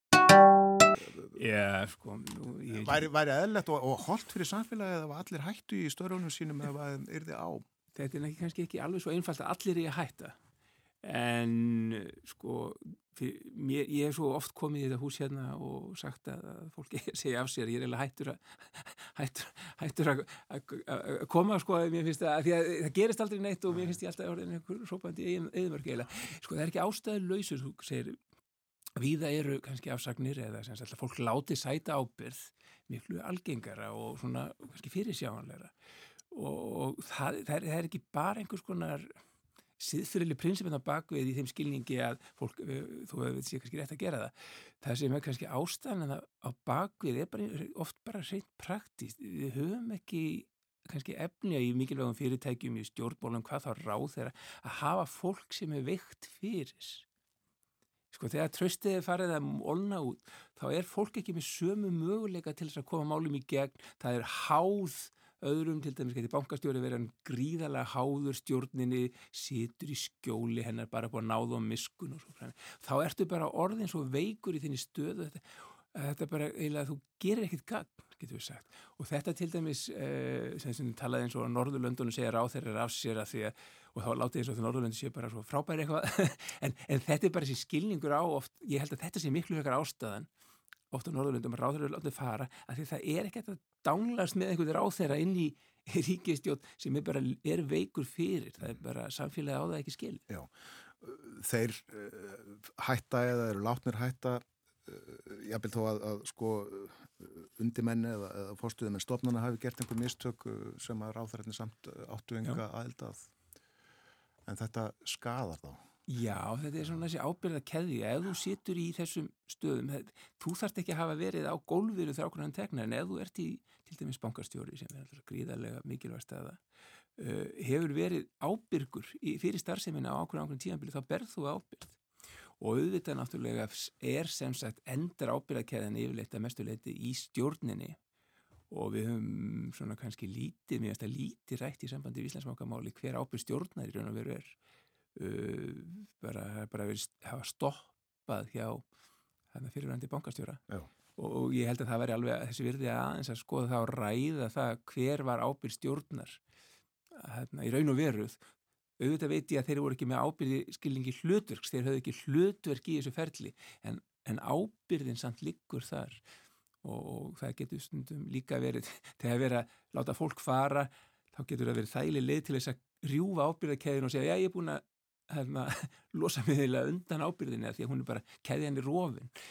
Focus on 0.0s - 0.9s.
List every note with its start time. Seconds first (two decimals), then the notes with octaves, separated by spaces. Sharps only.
0.13 F#4
0.29 G3
0.80 E5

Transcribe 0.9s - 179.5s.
Já, sko... Nú, ég... Væri, væri eðlert og, og holdt fyrir samfélagið að allir hættu í störunum sínum eða er þið á? Þetta er kannski ekki alveg svo einfalt að allir er að hætta. En, sko, fyrir, mér, ég hef svo oft komið í þetta hús hérna og sagt að fólk segja af sér, ég er eiginlega hættur að, hættur, hættur að, að koma, sko, mér finnst það, því að það gerist aldrei neitt og mér finnst ég alltaf að orðin einhver sópandi eðmörg. Sko, það er ekki ástæðu lausur, þú segir, Víða eru kannski afsagnir eða sagt fólk láti sæta ábyrð miklu algengara og svona kannski fyrirsjáanleira og það, það, er, það er ekki bara einhvers konar siðfyrirli prinsipin á bakvið í þeim skilningi að fólk, eh, þú hefur sér kannski rétt að gera það. Það sem er kannski ástæðan á bakvið er bara, oft bara reynd praktíst. Við höfum ekki kannski efni í mikilvægum fyrirtækjum í stjórnbólum hvað þá ráð þeirra að hafa fólk sem er veikt fyrir Sko þegar tröstið er farið að olna út þá er fólk ekki með sömu möguleika til þess að koma málum í gegn. Það er háð öðrum, til dæmis getur bankastjóri verið hann gríðalega háður stjórninni, situr í skjóli hennar bara búið að náða á miskun og svo. Þá ertu bara orðin svo veikur í þinni stöðu þetta þetta er bara eiginlega að þú gerir ekkit gagn, getur við sagt. Og þetta til dæmis, eh, sem við talaði eins og Norðurlöndunum segja ráð þeirra af sér að því að, og þá látið eins og því Norðurlöndu sé bara svo frábæri eitthvað, en, en þetta er bara þessi skilningur á oft, ég held að þetta sé miklu hökar ástæðan, oft á Norðurlöndum að ráð þeirra látið fara, að því það er ekkert að dánlast með einhverju ráð þeirra inn í ríkistjótt sem er bara, er veikur fyrir, það er bara samfélagi á það ekki skil. Já, þeir uh, hætta eða eru látnir hætta Eh, jábel þó að, að sko undimenni eða, eða fórstuðið með stofnana hafi gert einhver mistök eh, sem að ráðrætni samt áttu enga aðeldað en þetta skadar þá. Já, þetta er svona þessi ábyrða keði ef þú situr í þessum stöðum þú þarft ekki að hafa verið á gólfiru þrákunan tegna en ef þú ert í til dæmis bankarstjóri sem er gríðarlega mikilvægt staða uh, hefur verið ábyrgur í, fyrir starfseminna á ákveðan ákveðan tíanbili þá berð þú ábyrð og auðvitað náttúrulega er sem sagt endar ábyrðakeðan yfirleitt að mestuleiti í stjórninni. Og við höfum svona kannski lítið, mér finnst að lítið rætt í sambandi í Íslandsmákamáli hver ábyrð stjórnar í raun og veru er. Uh, bara, bara verið hafa stoppað hjá fyrirvændi bankastjóra. Og, og ég held að það veri alveg þessi virði aðeins að skoða það og ræða það hver var ábyrð stjórnar hérna, í raun og veruð auðvitað veit ég að þeir voru ekki með ábyrði skilningi hlutverks, þeir höfðu ekki hlutverk í þessu ferli en, en ábyrðin samt liggur þar. Og, og það getur stundum líka verið þegar verið að láta fólk fara þá getur það verið þægileg leið til þess að rjúfa ábyrðakeðin og segja já ég er búin að hefna, losa miðilega undan ábyrðinni því að hún er bara keðjan í rofin.